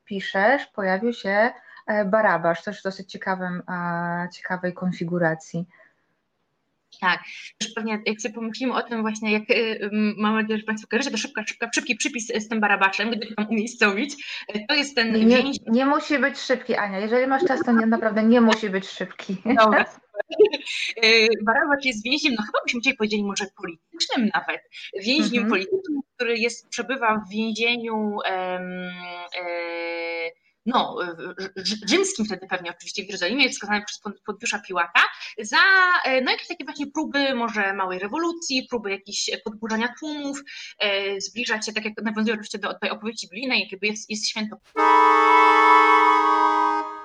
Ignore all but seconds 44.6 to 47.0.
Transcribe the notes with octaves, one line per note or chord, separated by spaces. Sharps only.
D#4 G#4 A4 B5 C#6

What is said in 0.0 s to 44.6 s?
piszesz, pojawił się Barabasz, też w dosyć ciekawym, ciekawej konfiguracji. Tak, już pewnie jak sobie pomyślimy o tym właśnie, jak y, mam nadzieję, że Państwo kojarzycie, to szybka, szybka, szybki przypis z tym barabaczem, gdy tam umiejscowić, to jest ten nie. Nie musi być szybki, Ania, jeżeli masz czas, to nie, naprawdę nie musi być szybki. Dobra, y, Barabacz jest więźniem, no chyba byśmy dzisiaj powiedzieli może politycznym nawet, więźniem mhm. politycznym, który jest, przebywa w więzieniu um, no, rzymskim wtedy pewnie oczywiście w Jerozolimie, wskazany przez Podwiusza Piłata, za e, no, jakieś takie właśnie próby może małej rewolucji, próby jakichś podburzania tłumów, e, zbliżać się, tak jak nawiązuję oczywiście do tej opowieści biblijnej, jakby jest, jest święto